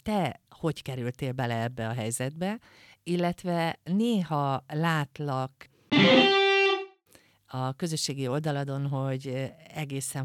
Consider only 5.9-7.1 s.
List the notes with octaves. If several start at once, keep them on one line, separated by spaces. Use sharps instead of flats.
D4
G3
C5
B3
G4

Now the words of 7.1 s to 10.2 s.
a közösségi oldaladon, hogy egészen